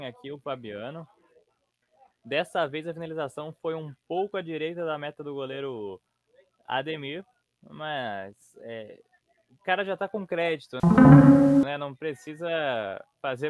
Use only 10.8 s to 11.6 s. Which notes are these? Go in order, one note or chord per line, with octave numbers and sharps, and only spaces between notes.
F3
A3
C4
D3
C#4